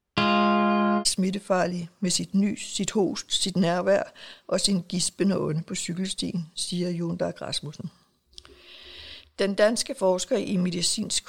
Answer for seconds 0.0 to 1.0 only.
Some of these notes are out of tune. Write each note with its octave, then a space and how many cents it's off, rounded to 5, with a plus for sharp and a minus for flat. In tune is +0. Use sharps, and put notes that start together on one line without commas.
G#3 -5 F4 +0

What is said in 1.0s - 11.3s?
smittefarlig med sit nys, sit host, sit nærvær og sin gispende ånde på cykelstien, siger Jon Dag Rasmussen. Den danske forsker i medicinsk